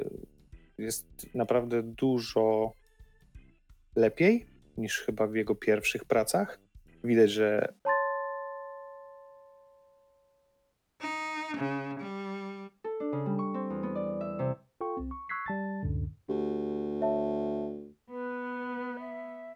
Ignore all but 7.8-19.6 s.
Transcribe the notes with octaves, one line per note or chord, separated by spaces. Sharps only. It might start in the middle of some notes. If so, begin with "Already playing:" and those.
C#5 A5 C6 A6
D#4
C#3
G3
A4
D4
C#3
G3
C#6
C4
E2
B3
D5
E5
C3
F4 A4 G5 C#6
C2 C4
C#6
C#6 E6 F#6 G#6 B6 C7
G3 A5 A6
C#2 F#2 A2 D3
D2 G4
C#5 E5 A5
B3 B4
E5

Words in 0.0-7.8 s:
Jest naprawdę dużo lepiej niż chyba w jego pierwszych pracach. Widać, że